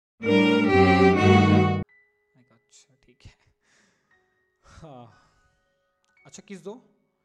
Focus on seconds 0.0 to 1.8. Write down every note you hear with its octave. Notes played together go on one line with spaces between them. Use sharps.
A2 G3 D4 A#4
F#2 F#3 C4 G4
G2 D#3 A3 D#4 F#4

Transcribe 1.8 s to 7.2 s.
मैंने कहा अच्छा ठीक है। हाँ। अच्छा किस दो?